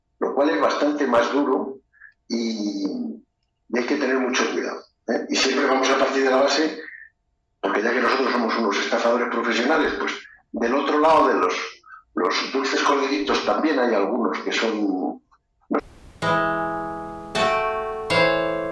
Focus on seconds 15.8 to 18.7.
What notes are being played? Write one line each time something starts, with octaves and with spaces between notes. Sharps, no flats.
E3 G#3
A3 F#4 G5 A5
E3 C5 C#5 F5